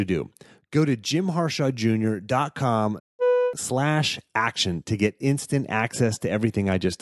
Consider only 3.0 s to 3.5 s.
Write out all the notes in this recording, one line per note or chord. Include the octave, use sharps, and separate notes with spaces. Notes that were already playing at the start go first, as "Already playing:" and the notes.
B4